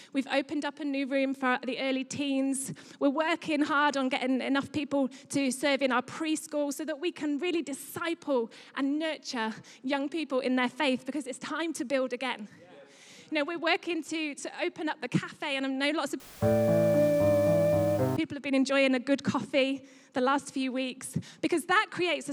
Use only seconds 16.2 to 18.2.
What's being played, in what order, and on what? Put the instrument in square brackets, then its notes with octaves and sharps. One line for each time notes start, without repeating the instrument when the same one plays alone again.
[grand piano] A2 [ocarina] D5
[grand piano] E3
D4
G#2
E3
G#2
[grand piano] C3 [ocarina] C5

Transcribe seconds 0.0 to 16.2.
We've opened up a new room for the early teens. We're working hard on getting enough people to serve in our preschool so that we can really disciple and nurture young people in their faith because it's time to build again. You know, we're working to, to open up the cafe, and I know lots of